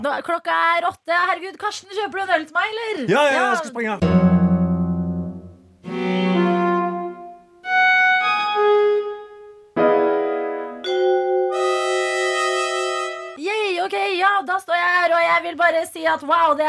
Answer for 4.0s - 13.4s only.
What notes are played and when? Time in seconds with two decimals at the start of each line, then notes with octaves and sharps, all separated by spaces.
4.02 F2 F#3 E4 A#4 C#5
5.86 F#3 B3 G4
6.34 F4
7.65 F#5
8.21 G#5 D#6
8.54 G#4
9.76 B3 E4 G#4 D5 D#5 F5
10.84 F#4 C5 G5
11.52 D#5 E5 D#6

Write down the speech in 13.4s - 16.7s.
Yay, ok, ja, da står jeg her, og jeg vil bare si at wow, det